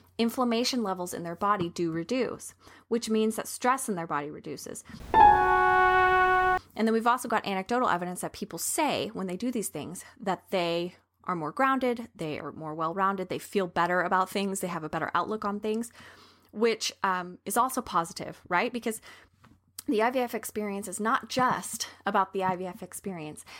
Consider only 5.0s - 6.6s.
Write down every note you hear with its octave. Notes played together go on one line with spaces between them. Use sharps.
A5
F#4 G#5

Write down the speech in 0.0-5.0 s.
inflammation levels in their body do reduce, which means that stress in their body reduces.